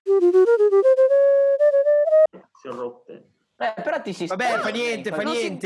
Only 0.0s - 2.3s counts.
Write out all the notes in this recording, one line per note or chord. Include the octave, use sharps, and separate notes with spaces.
G4
F4
F#4
A#4
G#4
G4
C5
C5
C#5
D5
C#5
D5
E5
D#5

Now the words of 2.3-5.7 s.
Si sono rotte. Eh, però ti si vabbè, fa niente, fa niente.